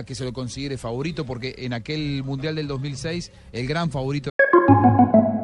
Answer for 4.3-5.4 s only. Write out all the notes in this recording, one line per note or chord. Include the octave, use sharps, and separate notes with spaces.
C#5
F4
G#2 C#4
B3
B3
A3